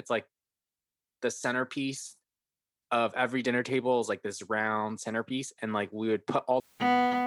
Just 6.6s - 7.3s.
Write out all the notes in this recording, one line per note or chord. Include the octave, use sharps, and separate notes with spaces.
B3